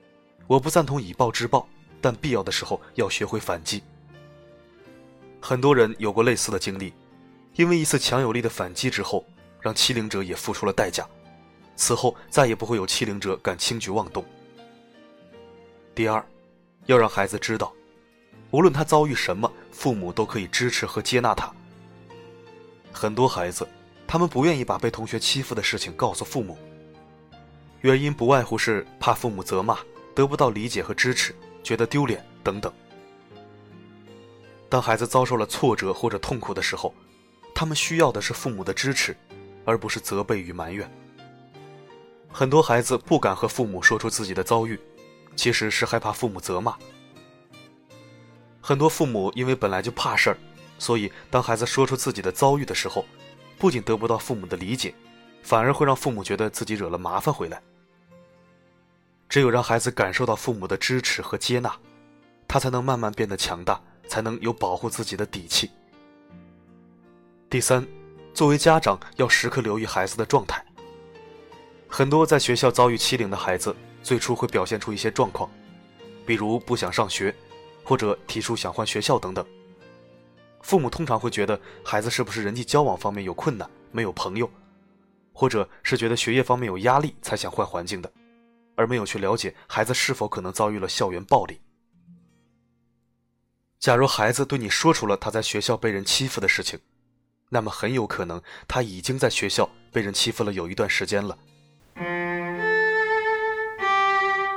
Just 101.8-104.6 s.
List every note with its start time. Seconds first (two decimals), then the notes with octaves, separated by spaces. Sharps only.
101.98 F3
102.58 A4
103.80 G4